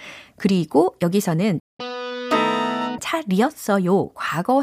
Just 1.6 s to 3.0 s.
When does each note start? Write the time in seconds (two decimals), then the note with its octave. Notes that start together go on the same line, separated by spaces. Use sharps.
1.80 B3
2.31 D#3 A3 D#4 E4 A4 A#5